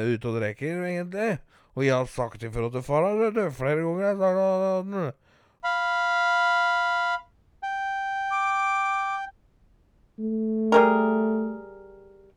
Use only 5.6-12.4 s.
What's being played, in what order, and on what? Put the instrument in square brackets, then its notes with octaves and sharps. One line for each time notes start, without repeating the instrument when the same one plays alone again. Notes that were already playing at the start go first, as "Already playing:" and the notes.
[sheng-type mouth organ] F5 B5
[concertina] G5
[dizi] D6
[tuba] A3
[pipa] G3 G#4 A#4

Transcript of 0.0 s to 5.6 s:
er ute og drikker, egentlig. Og jeg har sagt ifra til far flere ganger.